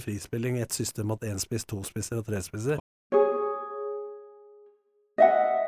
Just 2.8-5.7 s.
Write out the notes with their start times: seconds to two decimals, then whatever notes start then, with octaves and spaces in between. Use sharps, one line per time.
3.12 G#4 C#5
5.18 D#5 E5 F#5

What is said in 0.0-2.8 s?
frispilling. Et system at én spiss, to spisser og tre spisser.